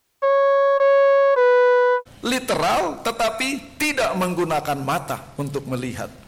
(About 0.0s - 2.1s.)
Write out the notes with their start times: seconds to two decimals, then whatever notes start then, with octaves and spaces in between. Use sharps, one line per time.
0.23 C#5
0.80 C#5
1.36 B4